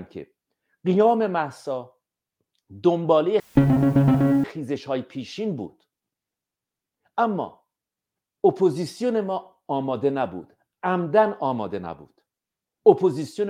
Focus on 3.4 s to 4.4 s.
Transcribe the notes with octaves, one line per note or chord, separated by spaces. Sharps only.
C#3 C#4
C4
C#3
C#4
C#3 C#4
C4
C#3
C#4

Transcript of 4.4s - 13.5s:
خیزش های پیشین بود. اما اپوزیسیون ما آماده نبود. عمدن آماده نبود. اپوزیسیون